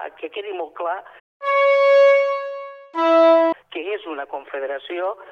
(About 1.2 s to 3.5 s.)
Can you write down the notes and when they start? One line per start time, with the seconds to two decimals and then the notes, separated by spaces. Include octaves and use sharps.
1.43 C#5
2.94 E4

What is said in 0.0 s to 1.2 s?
que quedi molt clar